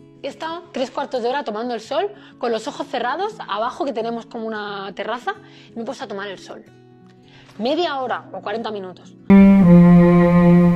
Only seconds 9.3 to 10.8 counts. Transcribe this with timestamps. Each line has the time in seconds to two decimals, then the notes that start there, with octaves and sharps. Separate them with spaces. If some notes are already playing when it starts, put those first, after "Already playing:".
Already playing: G3
9.66 F3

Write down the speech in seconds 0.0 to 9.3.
He estado tres cuartos de hora tomando el sol, con los ojos cerrados, abajo que tenemos como una terraza, y me he puesto a tomar el sol. Media hora o 40 minutos.